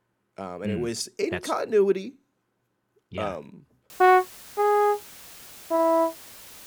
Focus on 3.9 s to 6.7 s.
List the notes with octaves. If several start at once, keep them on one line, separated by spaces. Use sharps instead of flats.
F#4
G#4
E4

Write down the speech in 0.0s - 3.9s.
um, and it Hmm, was in continuity. Yeah, Um,